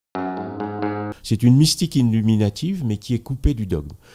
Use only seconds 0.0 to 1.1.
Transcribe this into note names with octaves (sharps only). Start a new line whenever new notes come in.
F#2
G#2
G#2
G#2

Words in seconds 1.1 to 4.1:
C'est une mystique illuminative, mais qui est coupée du dogme.